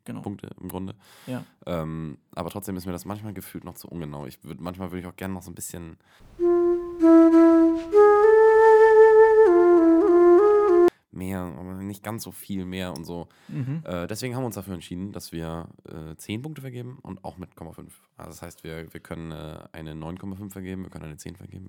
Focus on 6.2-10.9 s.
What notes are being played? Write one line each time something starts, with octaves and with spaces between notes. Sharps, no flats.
F4
E4
E4
G#4
A4
F4
E4
G#4
F4
G#4
F4